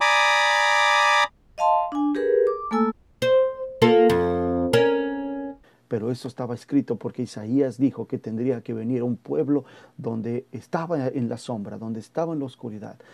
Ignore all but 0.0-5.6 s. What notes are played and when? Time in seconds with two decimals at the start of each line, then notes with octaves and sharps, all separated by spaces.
0.01 D5 G#5 A#5 B5 D6 D#6
1.58 D#5 F5 A5 C6
1.92 D4 G#5
2.15 G4 G#4 A#4 B4
2.47 D6
2.71 A3 A#3 A4 G#5 E6
3.22 C5
3.82 A#3 F4 A4
4.10 F2
4.73 C#4 A#4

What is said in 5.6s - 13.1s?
pero eso estaba escrito porque Isaías dijo que tendría que venir a un pueblo donde estaba en la sombra, donde estaba en la oscuridad,